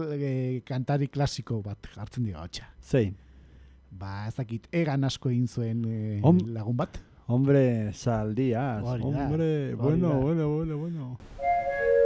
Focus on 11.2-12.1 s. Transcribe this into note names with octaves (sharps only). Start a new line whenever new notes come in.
C#5 F5
C#5
A#4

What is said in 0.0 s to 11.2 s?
e, kantari klasiko bat jartzen dira hotxa. Zein. Ba, ez dakit, egan asko egin zuen e, Hom- lagun bat. Hombre. Hori da, Hombre, hori bueno, da. bueno, bueno, bueno.